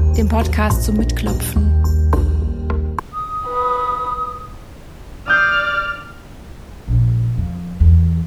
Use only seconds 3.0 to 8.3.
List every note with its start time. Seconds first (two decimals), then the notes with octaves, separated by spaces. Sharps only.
3.13 D#6
3.48 B4
5.28 D5 D#6 F6 G6 C7
6.88 A#1
7.38 F2
7.80 E2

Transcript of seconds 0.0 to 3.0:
dem Podcast zum Mitklopfen.